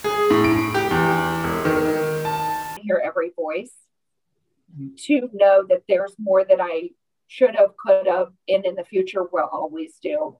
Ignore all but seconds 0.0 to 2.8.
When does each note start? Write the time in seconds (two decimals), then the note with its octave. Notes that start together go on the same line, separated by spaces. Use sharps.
0.04 G#4
0.31 A2
0.44 D7
0.74 G4
0.91 E2
1.44 E1
1.65 D#3
2.25 A5